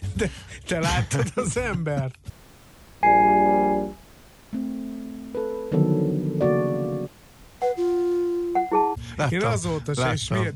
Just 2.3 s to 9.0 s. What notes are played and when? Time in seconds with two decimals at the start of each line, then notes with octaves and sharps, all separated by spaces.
3.03 A#1 G3 G#5 C7
4.53 A3 C4
5.35 A4 B4
5.72 D3 D#3 F3 F#3 B3 A4
6.41 C#3 A#3 F#4 D5
7.62 B4 F#5
7.77 F4
8.55 F#5
8.72 E4 G#4 A5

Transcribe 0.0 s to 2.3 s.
De te láttad az ember?